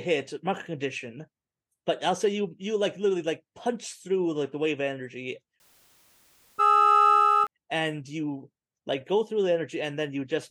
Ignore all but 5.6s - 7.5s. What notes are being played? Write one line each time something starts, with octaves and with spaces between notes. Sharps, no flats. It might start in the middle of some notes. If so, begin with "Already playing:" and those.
G#4 E6